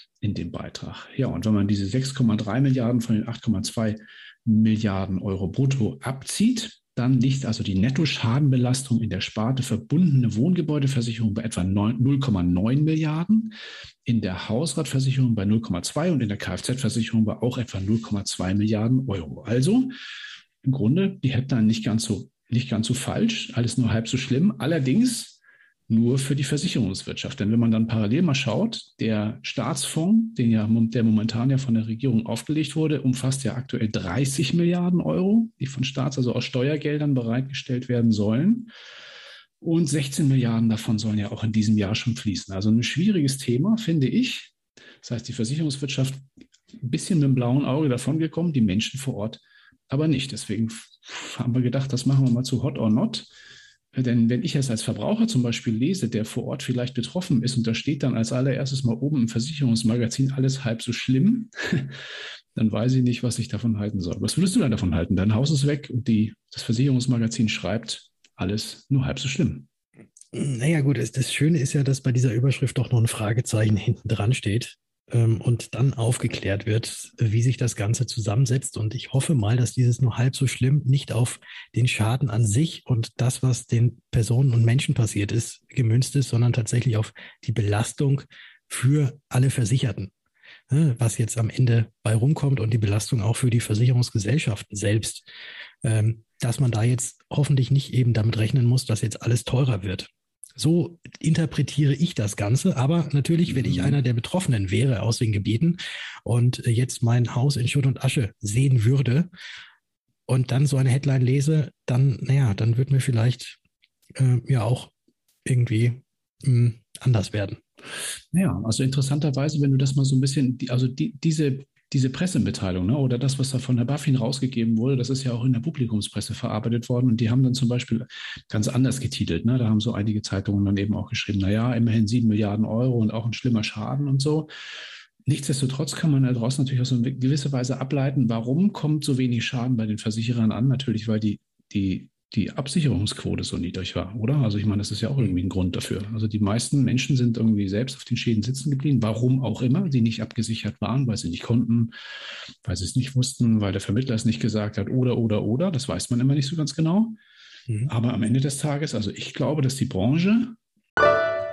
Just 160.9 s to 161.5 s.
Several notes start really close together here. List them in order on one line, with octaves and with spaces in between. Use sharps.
F#6 D6 D5 E5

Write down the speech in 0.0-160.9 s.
in dem Beitrag. Ja, und wenn man diese 6,3 Milliarden von den 8,2 Milliarden Euro brutto abzieht, dann liegt also die Nettoschadenbelastung in der Sparte verbundene Wohngebäudeversicherung bei etwa 0,9 Milliarden, in der Hausratversicherung bei 0,2 und in der Kfz-Versicherung bei auch etwa 0,2 Milliarden Euro. Also im Grunde die Headline nicht ganz so nicht ganz so falsch, alles nur halb so schlimm. Allerdings nur für die Versicherungswirtschaft. Denn wenn man dann parallel mal schaut, der Staatsfonds, den ja, der momentan ja von der Regierung aufgelegt wurde, umfasst ja aktuell 30 Milliarden Euro, die von Staats, also aus Steuergeldern bereitgestellt werden sollen. Und 16 Milliarden davon sollen ja auch in diesem Jahr schon fließen. Also ein schwieriges Thema, finde ich. Das heißt, die Versicherungswirtschaft ein bisschen mit dem blauen Auge davongekommen, die Menschen vor Ort aber nicht. Deswegen haben wir gedacht, das machen wir mal zu Hot or Not. Denn wenn ich es als Verbraucher zum Beispiel lese, der vor Ort vielleicht betroffen ist und da steht dann als allererstes mal oben im Versicherungsmagazin alles halb so schlimm, dann weiß ich nicht, was ich davon halten soll. Was würdest du dann davon halten? Dein Haus ist weg und die, das Versicherungsmagazin schreibt alles nur halb so schlimm. Naja, gut, das Schöne ist ja, dass bei dieser Überschrift doch noch ein Fragezeichen hinten dran steht ähm, und dann aufgeklärt wird, wie sich das Ganze zusammensetzt. Und ich hoffe mal, dass dieses nur halb so schlimm nicht auf den Schaden an sich und das, was den Personen und Menschen passiert ist, gemünzt ist, sondern tatsächlich auf die Belastung für alle Versicherten ne, was jetzt am Ende bei rumkommt und die Belastung auch für die Versicherungsgesellschaften selbst, ähm, dass man da jetzt hoffentlich nicht eben damit rechnen muss, dass jetzt alles teurer wird. So interpretiere ich das Ganze. Aber natürlich, wenn ich mhm. einer der Betroffenen wäre aus den Gebieten und jetzt mein Haus in Schutt und Asche sehen würde und dann so eine Headline lese, dann, naja, dann wird mir vielleicht äh, ja auch irgendwie mh, hm, anders werden. Ja, also interessanterweise, wenn du das mal so ein bisschen, also die, diese diese Pressemitteilung ne, oder das, was da von der Buffin rausgegeben wurde, das ist ja auch in der Publikumspresse verarbeitet worden. Und die haben dann zum Beispiel ganz anders getitelt. Ne? Da haben so einige Zeitungen dann eben auch geschrieben, na ja, immerhin sieben Milliarden Euro und auch ein schlimmer Schaden und so. Nichtsdestotrotz kann man daraus natürlich auch so in gewisser Weise ableiten, warum kommt so wenig Schaden bei den Versicherern an? Natürlich, weil die, die die Absicherungsquote so niedrig war, oder? Also ich meine, das ist ja auch irgendwie ein Grund dafür. Also die meisten Menschen sind irgendwie selbst auf den Schäden sitzen geblieben, warum auch immer, sie nicht abgesichert waren, weil sie nicht konnten, weil sie es nicht wussten, weil der Vermittler es nicht gesagt hat, oder, oder, oder. Das weiß man immer nicht so ganz genau. Mhm. Aber am Ende des Tages, also ich glaube, dass die Branche